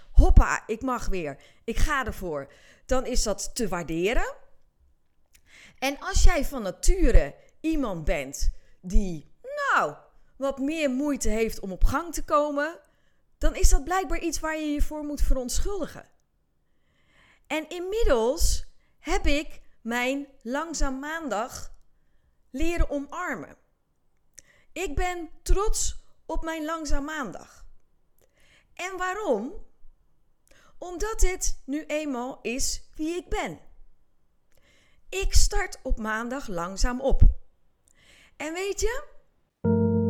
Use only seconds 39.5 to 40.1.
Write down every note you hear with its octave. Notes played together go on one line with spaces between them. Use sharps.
G2 F3 A3 A#4